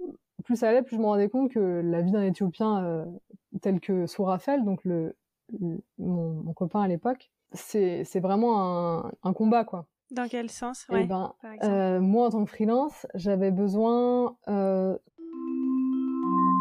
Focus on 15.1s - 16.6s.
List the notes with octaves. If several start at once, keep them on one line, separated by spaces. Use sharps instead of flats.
E4
C4
C4
C4
C4
E4
C4
F#3 C6
F#3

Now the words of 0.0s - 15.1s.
plus ça allait, plus je me rendais compte que la vie d'un Éthiopien euh, tel que Sourafel, donc le, mon, copain à l'époque, c'est c'est vraiment un, un combat quoi. Dans quel sens eh ouais, ben, euh, moi en tant que freelance, j'avais besoin euh,